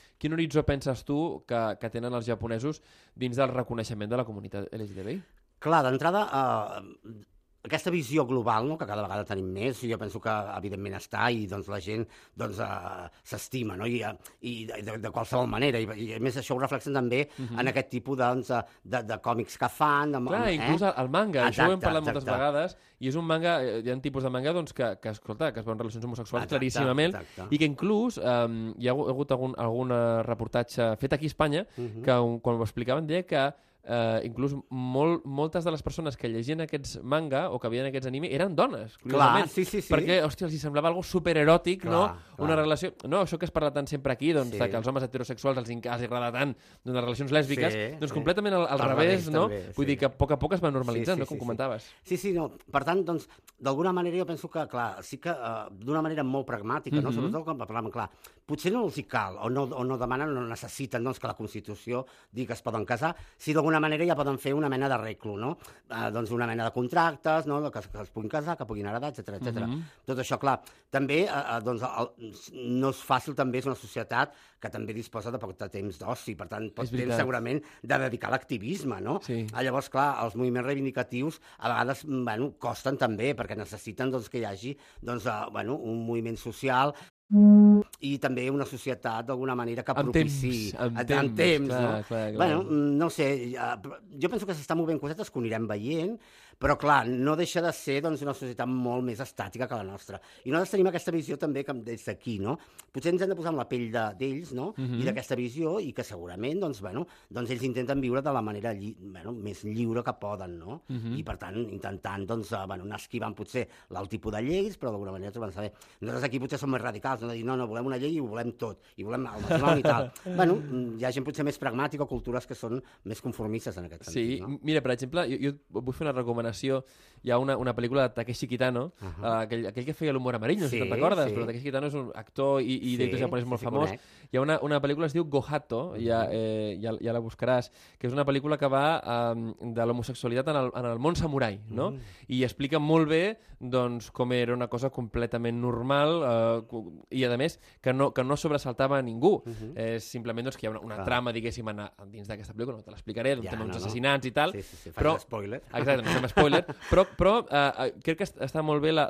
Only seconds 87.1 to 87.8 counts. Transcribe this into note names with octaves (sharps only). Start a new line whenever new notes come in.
G#3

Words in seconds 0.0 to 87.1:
Quin horitzó penses tu que, que tenen els japonesos dins del reconeixement de la comunitat LGTBI? Clar, d'entrada, eh, aquesta visió global, no?, que cada vegada tenim més, jo penso que evidentment està i doncs, la gent doncs, eh, s'estima, no?, i, eh, i de, de qualsevol manera, i, i a més això ho reflexen també en aquest tipus doncs, de, de, de còmics que fan... Mhm. Clar, eh? inclús el, el manga, això ho hem Exacte, parlat moltes exacte. vegades, i és un manga, eh, hi ha tipus de manga doncs, que, que, escolta, que es veuen relacions homosexuals Exacte, claríssimament, exacte. i que inclús eh, hi ha hagut algun, algun eh, reportatge fet aquí a Espanya, Mhm. que un, quan ho explicaven deia que eh, inclús molt, moltes de les persones que llegien aquests manga o que veien aquests anime eren dones, curiosament. sí, sí, sí. Perquè, hòstia, els hi semblava algo supereròtic, Clar, no? clar. Una relació... No, això que es parla tant sempre aquí, doncs, Sí. que els homes heterosexuals els, els agrada tant doncs, les relacions lèsbiques, Sí, doncs sí. completament al, al, Al revés, revés, no? també, Vull sí. dir que a poc a poc es va normalitzant, Sí, sí, no? Com sí, comentaves. Sí, sí, no. Per tant, doncs, d'alguna manera jo penso que, clar, sí que uh, d'una manera molt pragmàtica, Mhm. no? Sobretot quan parlem, clar, potser no els hi cal, o no, o no demanen, no necessiten, doncs, que la Constitució digui que es poden casar, si d'alguna manera ja poden fer una mena d'arreglo, no? Uh, doncs una mena de contractes, no? Que, que es puguin casar, que puguin heredar, etc etc. Mhm. Tot això, clar, també, uh, uh, doncs, el, no és fàcil, també és una societat que també disposa de poc de temps d'oci, per tant, pot temps segurament de dedicar a l'activisme, no? Sí. Ah, llavors, clar, els moviments reivindicatius a vegades bueno, costen també, perquè necessiten doncs, que hi hagi doncs, uh, bueno, un moviment social